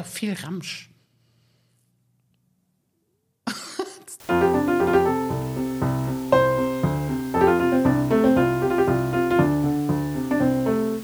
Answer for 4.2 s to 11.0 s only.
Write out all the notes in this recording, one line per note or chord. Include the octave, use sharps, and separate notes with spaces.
F2 F4
G4
C3 D4
F4
F2 G4
F4
G4
C3 A4
C2
C3
C2
C3
C2 C5
C3
D2
C3
F2 A4
G4
F4
C3 F4
C4
C2 D4
C3 A3
C4
C2 F4
C3 G4
F4
G4
C2 F4
C3 F4
F4
D2 D4
D3
D2
C3
D4
C2 C4
C3 A3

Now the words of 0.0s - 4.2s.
auch viel Ramsch. das